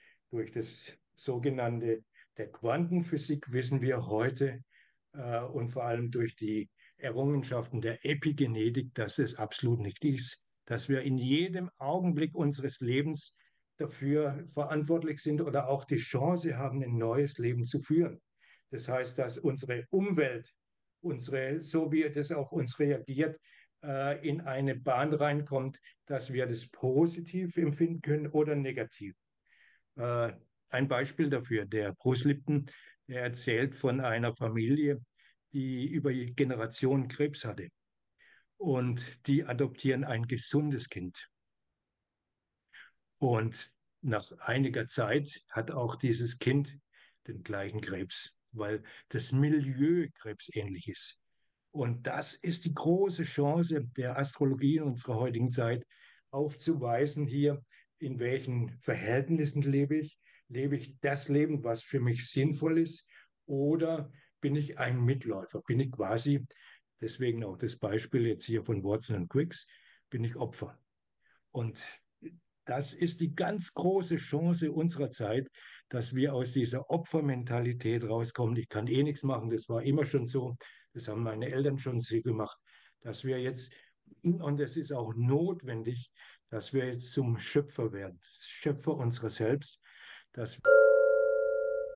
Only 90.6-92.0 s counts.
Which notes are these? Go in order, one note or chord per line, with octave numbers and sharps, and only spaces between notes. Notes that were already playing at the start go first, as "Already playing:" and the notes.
A4 C5 C#5 F6